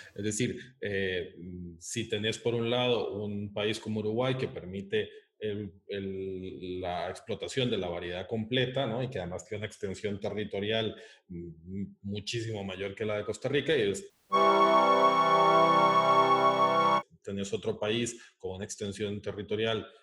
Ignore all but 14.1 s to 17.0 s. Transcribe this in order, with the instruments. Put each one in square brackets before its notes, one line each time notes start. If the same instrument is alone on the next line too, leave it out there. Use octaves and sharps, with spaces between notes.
[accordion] C3 E3 G3 C#6